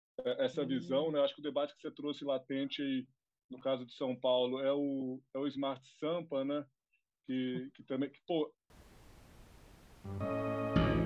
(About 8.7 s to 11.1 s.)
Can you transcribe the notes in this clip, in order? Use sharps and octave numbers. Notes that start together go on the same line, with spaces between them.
G2
A2 C#4 D#5
A1 D2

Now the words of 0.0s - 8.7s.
é, essa uhum. visão. Né? Acho que o debate que você trouxe latente aí, no caso de São Paulo, é o, é o Smart Sampa, né? que, que também que, pô,